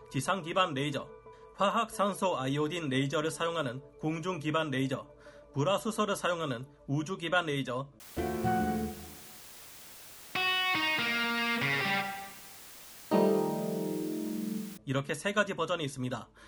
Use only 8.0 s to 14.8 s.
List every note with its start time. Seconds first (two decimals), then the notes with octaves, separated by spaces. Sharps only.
8.17 D#2 D3 A3 C4 F4 F#4
8.44 A#2 F3 F#5
8.59 D#2 G#3 D4
10.36 F#4
10.75 D#4
10.99 A#3
11.62 C#3
11.81 G3 G4
13.11 D#3 F3 G3 A3 D#4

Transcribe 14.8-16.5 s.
이렇게 세 가지 버전이 있습니다.